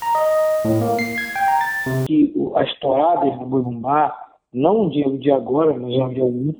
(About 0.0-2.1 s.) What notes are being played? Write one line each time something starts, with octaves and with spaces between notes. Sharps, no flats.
A#5
D#5
A2
A#3
C7
G#6
G5
A#5
A6
C3